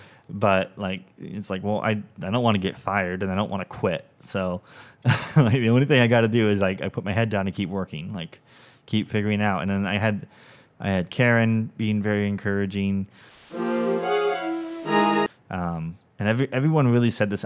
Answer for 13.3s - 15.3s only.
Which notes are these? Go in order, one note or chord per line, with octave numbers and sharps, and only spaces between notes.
F3 A#3 G4
G#4 C#5 F5 F#5
E4
D#3 G#3 E4 G#4 A#5